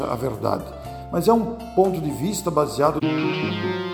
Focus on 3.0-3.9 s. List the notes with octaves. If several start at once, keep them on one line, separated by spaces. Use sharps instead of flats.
C3 D#3
C#3 F#3
D#3
G#2
F3
F#3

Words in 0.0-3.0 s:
a verdade, mas é um ponto de vista baseado